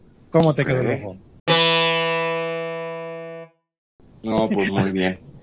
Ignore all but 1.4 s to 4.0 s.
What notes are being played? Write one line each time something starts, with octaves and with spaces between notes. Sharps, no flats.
E3 B4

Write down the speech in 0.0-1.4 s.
¿Cómo te quedó el ojo?